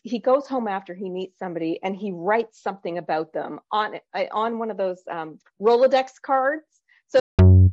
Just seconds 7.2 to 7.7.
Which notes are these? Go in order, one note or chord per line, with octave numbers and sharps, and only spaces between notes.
F#2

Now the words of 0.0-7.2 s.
he goes home after he meets somebody and he writes something about them on on one of those um, Rolodex cards. So